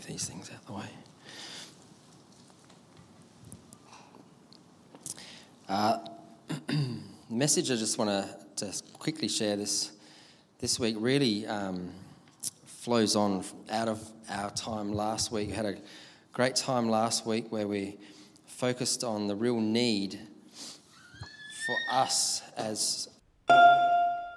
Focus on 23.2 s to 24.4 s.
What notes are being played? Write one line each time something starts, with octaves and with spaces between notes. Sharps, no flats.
F5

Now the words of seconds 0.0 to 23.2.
these things out of the way. Uh, message I just want to just quickly share this this week really um, flows on out of our time last week. We had a great time last week where we focused on the real need for us as,